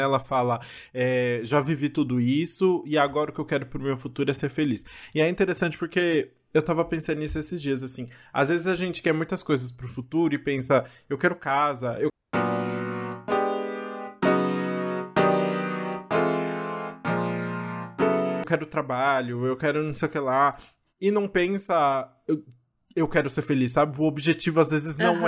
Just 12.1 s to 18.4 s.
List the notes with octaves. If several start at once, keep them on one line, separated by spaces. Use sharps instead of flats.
A#2 F#3 B3 D4 F#4
G#3 B3 D4 G4
C#3 F#3 B3 D#4 F#4
D#3 F#3 B3 D4 G4
E3 G#3 C4 F4 A4
A#2 F3 G#3
C#3 F#3 B3 E4 A4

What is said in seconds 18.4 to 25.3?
quero trabalho, eu quero não sei o que lá. E não pensa, eu quero ser feliz, sabe? O objetivo às vezes não uhum.